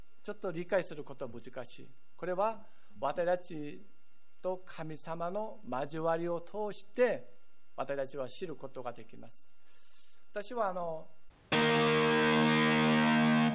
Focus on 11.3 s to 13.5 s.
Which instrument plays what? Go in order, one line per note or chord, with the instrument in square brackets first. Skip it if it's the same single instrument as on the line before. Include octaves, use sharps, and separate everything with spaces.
[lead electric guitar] D#3 A#3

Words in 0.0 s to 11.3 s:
ちょっと理解することは難しい。これは私たちと神様の交わりを通して私たちは知ることができます。私はあの、